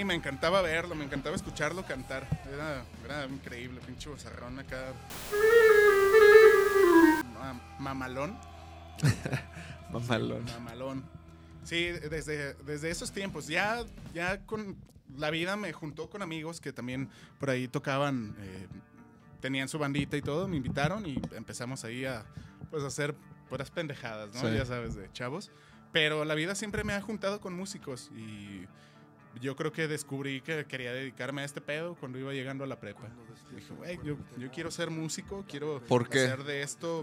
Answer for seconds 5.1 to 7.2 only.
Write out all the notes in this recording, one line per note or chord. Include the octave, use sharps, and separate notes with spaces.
G#4
A4
A#4
A4
G#4
G4
A4
G#4
A4
G4
G#4
G4
G#4
G4
F4
E4
D#4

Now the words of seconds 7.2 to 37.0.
ma- mamalón. Mamalón. Mamalón. Sí, desde, desde esos tiempos. Ya, ya con la vida me juntó con amigos que también por ahí tocaban, eh, tenían su bandita y todo, me invitaron y empezamos ahí a pues a hacer puras pendejadas, ¿no? Sí. Ya sabes, de chavos. Pero la vida siempre me ha juntado con músicos y yo creo que descubrí que quería dedicarme a este pedo cuando iba llegando a la prepa. Dije, güey, yo, yo quiero ser músico, quiero ¿Por qué? hacer de esto